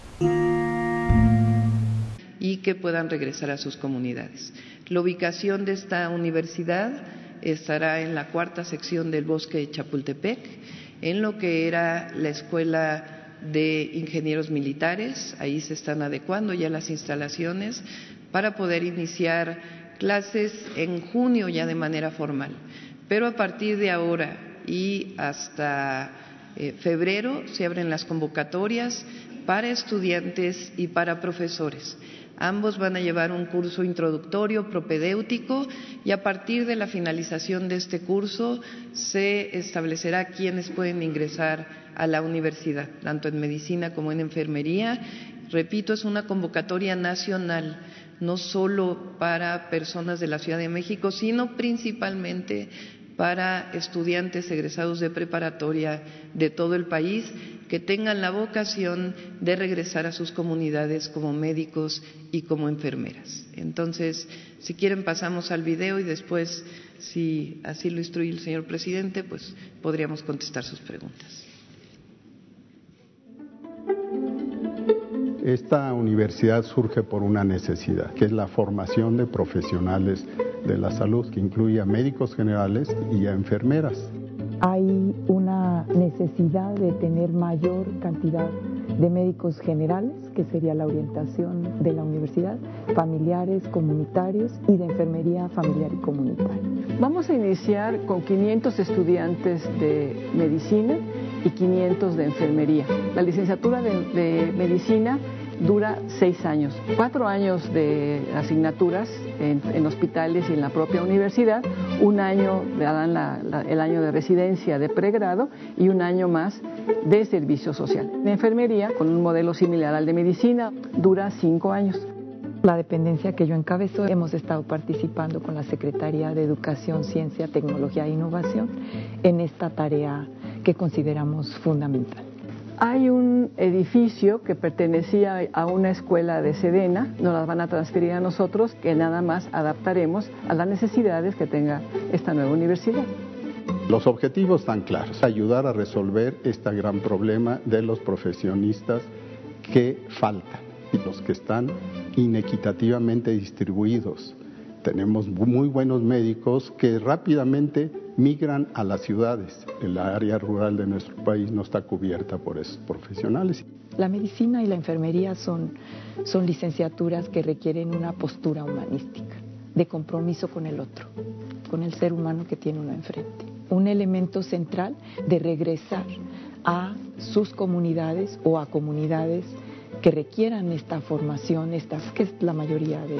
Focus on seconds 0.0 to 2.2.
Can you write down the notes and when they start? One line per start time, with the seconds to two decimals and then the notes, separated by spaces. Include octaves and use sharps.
0.21 D#3 A#3 F4
1.09 A2